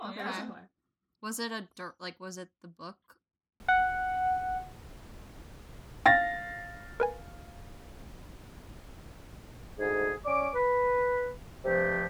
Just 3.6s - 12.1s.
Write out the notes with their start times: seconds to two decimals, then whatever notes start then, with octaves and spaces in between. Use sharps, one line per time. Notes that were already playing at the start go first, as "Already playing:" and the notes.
3.68 F#5
6.06 F5 G5 E6 A6 A#6
7.00 A#4 B4 G#5
9.79 D2 G#2 G#4
10.26 C#4 D5 D6
10.54 B4
11.64 G2 C3 F3 A3 G4